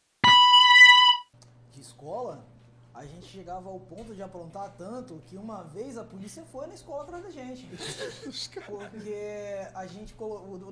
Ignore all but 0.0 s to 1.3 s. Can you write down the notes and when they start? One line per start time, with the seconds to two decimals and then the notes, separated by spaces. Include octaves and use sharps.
0.24 B5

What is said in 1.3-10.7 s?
de escola, a gente chegava ao ponto de aprontar tanto que uma vez a polícia foi na escola atrás da gente. Porque a gente colocou.